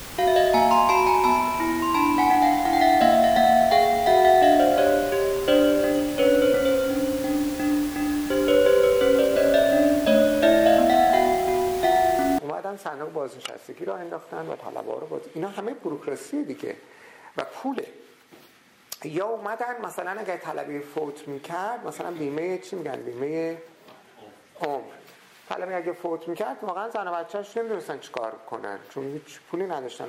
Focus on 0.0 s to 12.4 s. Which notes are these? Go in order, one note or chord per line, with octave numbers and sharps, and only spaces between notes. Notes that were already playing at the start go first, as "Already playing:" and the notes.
F#4 F5
E5
D#5 F5
A#3 G#5 A#5
A#5 C6
F#4 A5 B5
G#5 A#5
B3 A5 B5
E4
C6
D4 A5 B5
F#5 G#5
D4 F#5
F5 G5
E4 F#5
G5
E5 F#5
A#3 D#5 F5
E5
F5
A#3 E5 F#5
G#4 F5 G5
F#4 E5 F#5
E5 F#5
D4 D#5 F5
C5 D5
G4 C#5 D#5
G4
D4 C5 D5
D4
C#4 B4 C#5
C5
C#4
C5
D4
D4
D4
D4
G4 C5
B4 C#5
G4 C5
B4
C#4 C5
C5 D5
C#4 C#5 D#5
D5 E5
D4
A3 C#5 D#5
E4 D5 E5
D#5 F5
B3
E5 F#5
F#4 F5 G5
F#4
F4 E5 F#5
C#4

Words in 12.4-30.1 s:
اومدن صندوق بازنشستگی رو انداختن و طلبه رو باز... اینا همه بروکراسی دیگه. و پوله. یا اومدن مثلا اگر طلبه فوت می‌کرد مثلا بیمه چی میگن؟ بیمه عمر. طلبه اگه فوت می‌کرد واقعا زن و بچه‌اش نمی‌دونستن چیکار کنن چون هیچ پولی نداشتن